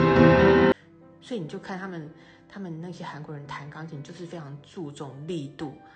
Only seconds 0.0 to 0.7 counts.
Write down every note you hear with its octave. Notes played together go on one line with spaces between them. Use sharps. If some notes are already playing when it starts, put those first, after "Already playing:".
Already playing: E2 C3 G3 C5
E2
G3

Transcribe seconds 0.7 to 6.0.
所以你就看他们他们那些韩国人弹钢琴就是非常注重力度，